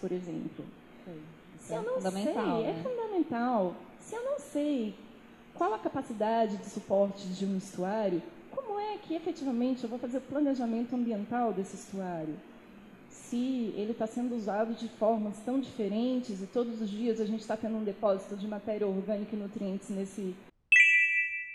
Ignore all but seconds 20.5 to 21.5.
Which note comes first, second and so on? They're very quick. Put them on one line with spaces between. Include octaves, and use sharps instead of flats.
E7 B6 D7